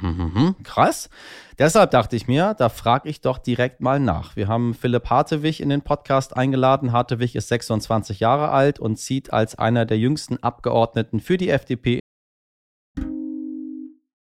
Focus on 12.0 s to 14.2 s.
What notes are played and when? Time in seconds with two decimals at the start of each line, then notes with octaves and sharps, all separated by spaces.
12.97 C4 D#4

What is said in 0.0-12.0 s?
krass. Deshalb dachte ich mir, da frage ich doch direkt mal nach. Wir haben Philipp Hartewig in den Podcast eingeladen. Hartewig ist 26 Jahre alt und zieht als einer der jüngsten Abgeordneten für die FDP